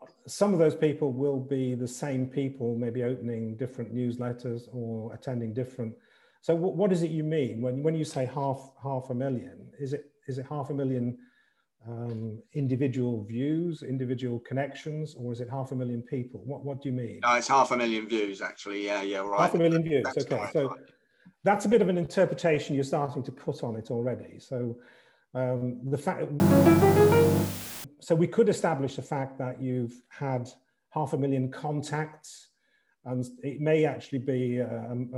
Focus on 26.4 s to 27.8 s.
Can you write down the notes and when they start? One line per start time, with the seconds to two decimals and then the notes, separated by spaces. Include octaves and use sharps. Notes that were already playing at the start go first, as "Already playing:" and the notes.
Already playing: G1 G2 E3
26.51 C#4
26.66 E4
26.82 G4
26.96 G#4
27.12 A#4